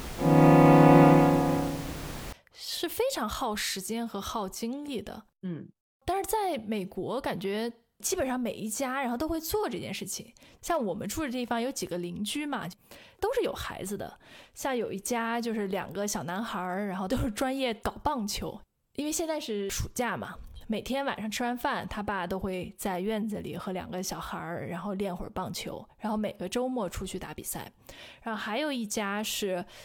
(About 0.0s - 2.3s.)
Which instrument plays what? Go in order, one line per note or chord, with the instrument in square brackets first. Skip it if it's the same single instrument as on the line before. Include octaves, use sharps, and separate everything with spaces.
[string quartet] D#3 F3 B3 C#4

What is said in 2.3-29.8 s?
是非常耗时间和耗精力的，嗯，但是在美国，感觉基本上每一家然后都会做这件事情。像我们住的地方有几个邻居嘛，都是有孩子的。像有一家就是两个小男孩儿，然后都是专业搞棒球，因为现在是暑假嘛。每天晚上吃完饭，他爸都会在院子里和两个小孩儿，然后练会儿棒球，然后每个周末出去打比赛。然后还有一家是